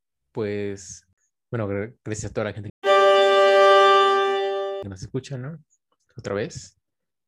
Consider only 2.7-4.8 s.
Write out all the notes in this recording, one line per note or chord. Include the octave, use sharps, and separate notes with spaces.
G4 D5